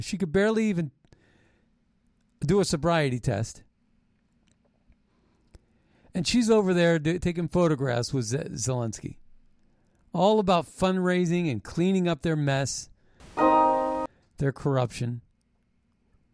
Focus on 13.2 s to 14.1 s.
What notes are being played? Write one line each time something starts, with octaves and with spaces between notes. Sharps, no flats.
C4 D#4 A#4 D#6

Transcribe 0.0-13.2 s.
She could barely even do a sobriety test. And she's over there do, taking photographs with Ze- Zelensky. All about fundraising and cleaning up their mess,